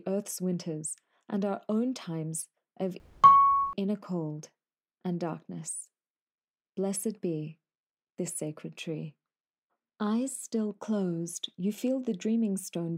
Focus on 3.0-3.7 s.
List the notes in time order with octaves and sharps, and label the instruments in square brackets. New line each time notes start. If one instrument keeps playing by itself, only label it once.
[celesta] C#6